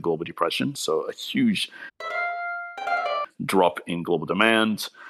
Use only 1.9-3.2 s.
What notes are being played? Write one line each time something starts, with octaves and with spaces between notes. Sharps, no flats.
E5
F5
G5
F5
E5
D5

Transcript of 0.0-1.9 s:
global depression. So a huge